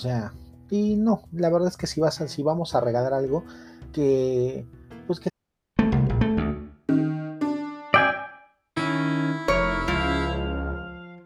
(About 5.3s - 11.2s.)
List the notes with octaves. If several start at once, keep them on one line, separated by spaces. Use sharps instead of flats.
A3
C2
A#1
A3
D2
D#3
D4
D5 G5 G#5 E6
D#3 C#4 E4
F1 A#4 C#5
C#2 F3 F5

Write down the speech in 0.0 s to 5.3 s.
sea, y no, la verdad es que si, vas a, si vamos a regalar algo que pues que